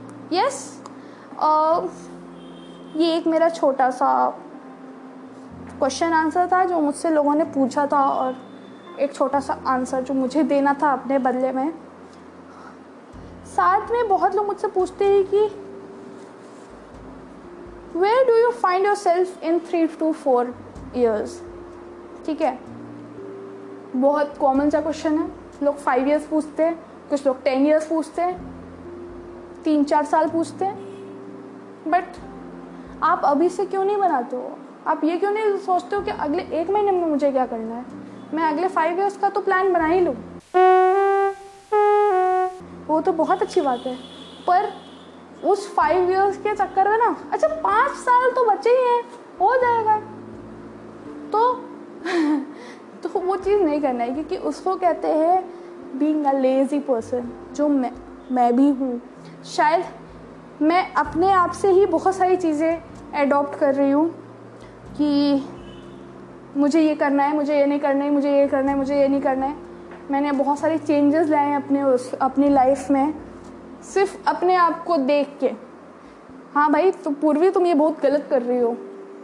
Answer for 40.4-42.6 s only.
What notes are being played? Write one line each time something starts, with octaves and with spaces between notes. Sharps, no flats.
F#4
G4
G#4
F#4